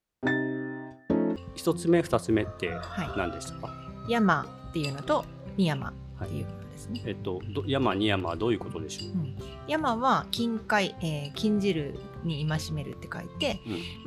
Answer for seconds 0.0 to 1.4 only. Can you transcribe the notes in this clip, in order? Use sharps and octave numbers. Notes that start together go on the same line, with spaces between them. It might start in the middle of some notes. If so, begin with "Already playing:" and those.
C3 D#4 A6
F3 A3 C#4 D#4